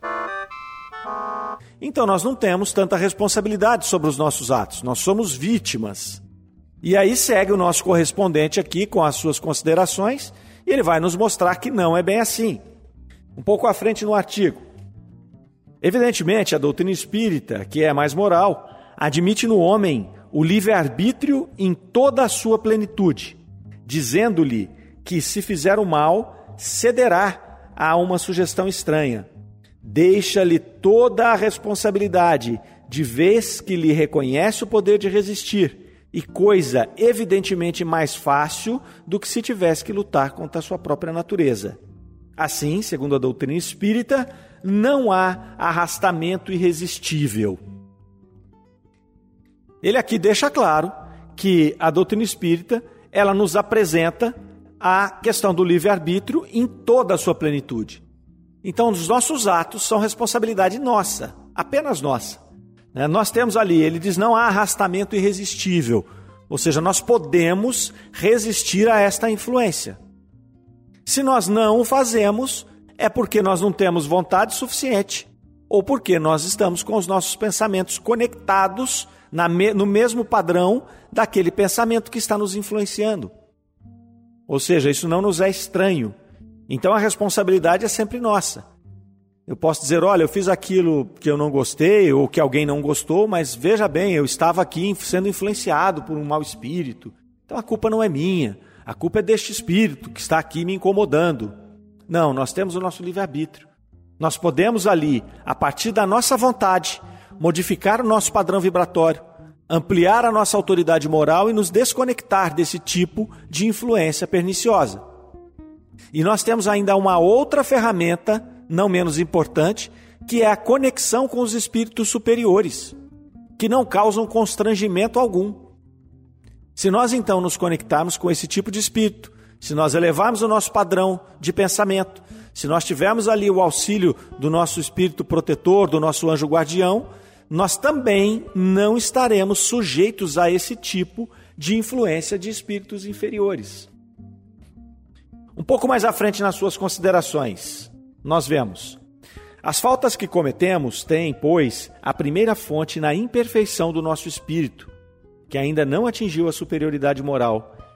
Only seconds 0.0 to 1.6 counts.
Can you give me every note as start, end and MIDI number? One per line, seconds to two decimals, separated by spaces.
0.03 0.26 57
0.03 0.26 64
0.03 0.26 65
0.03 0.26 71
0.03 0.26 74
0.27 0.43 67
0.27 0.43 74
0.27 0.43 87
0.50 0.88 84
0.50 0.88 86
0.50 0.88 88
0.92 1.04 69
0.92 1.04 78
0.92 1.04 85
1.04 1.54 56
1.04 1.54 57
1.04 1.54 59